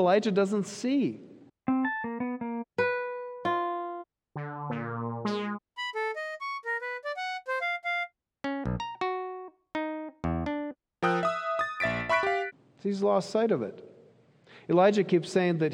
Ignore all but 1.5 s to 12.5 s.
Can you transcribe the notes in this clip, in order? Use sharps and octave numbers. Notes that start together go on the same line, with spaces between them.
C4
A5
A#3
B3
A#3
B4
F4
D3
A#2
G#3
B5
A4
D#5
C#6
A#4
B4
D5
F#5
C5
F5
F5
C#4
B1
A#5
F#4
D#4
E2
D4
F3 A#4 G5 D#6 E6 F#6
E5 D#6 E6
D#6 A6
A#1 E5 A6 B6 D7
E5 B5 C#6 F#6 B6 D7
G4 F5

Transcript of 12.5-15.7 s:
He's lost sight of it. Elijah keeps saying that